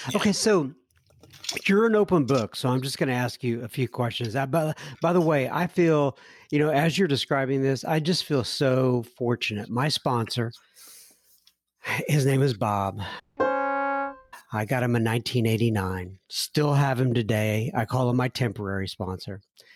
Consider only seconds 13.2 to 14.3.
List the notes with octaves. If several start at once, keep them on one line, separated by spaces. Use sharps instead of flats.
C#4 C5 G6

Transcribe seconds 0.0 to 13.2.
Yeah. Okay, so you're an open book, so I'm just going to ask you a few questions. Uh, by, by the way, I feel, you know, as you're describing this, I just feel so fortunate. My sponsor, his name is Bob.